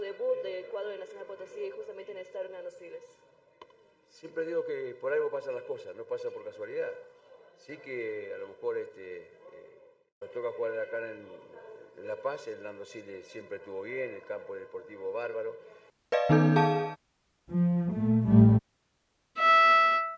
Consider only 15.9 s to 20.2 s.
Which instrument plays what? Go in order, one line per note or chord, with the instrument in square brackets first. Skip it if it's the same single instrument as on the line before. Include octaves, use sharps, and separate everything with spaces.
[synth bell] B4 D5 D#5 F5
D#3 B3 D#4 A4 G6
G#4 F5 A5
[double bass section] F3
A#2 A3
A1 G3 A3
[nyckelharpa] E5